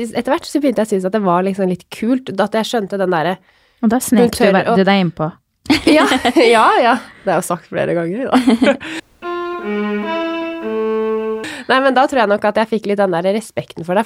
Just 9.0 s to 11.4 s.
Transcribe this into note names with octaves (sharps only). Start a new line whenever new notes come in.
F4
G#3
E4
A3